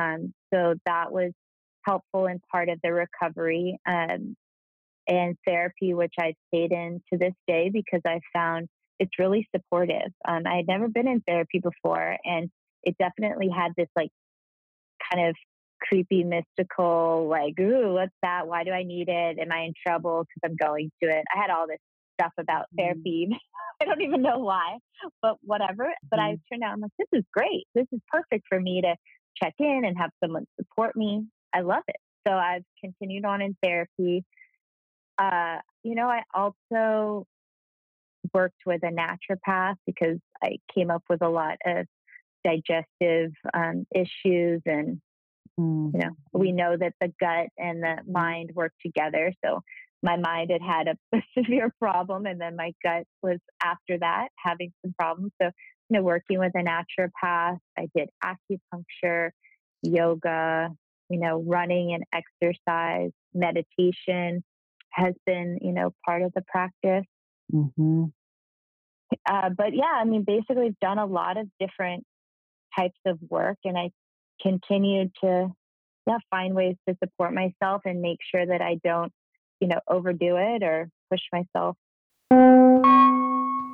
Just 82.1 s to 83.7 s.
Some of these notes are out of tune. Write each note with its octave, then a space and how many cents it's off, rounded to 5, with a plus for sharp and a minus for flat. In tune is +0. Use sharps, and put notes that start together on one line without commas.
C4 -40
C#6 -20